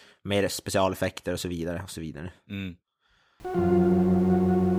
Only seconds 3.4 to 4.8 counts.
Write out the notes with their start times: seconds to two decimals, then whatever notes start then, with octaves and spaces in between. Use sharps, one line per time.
3.45 F#4
3.54 F#2 F3 F4
4.30 F#4
4.49 F#4